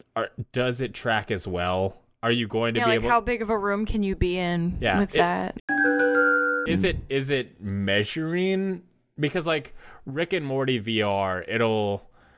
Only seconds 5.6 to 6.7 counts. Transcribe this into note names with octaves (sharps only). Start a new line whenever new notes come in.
D4 G#6
G6
B4 F#6
B4 F#6
B4 F6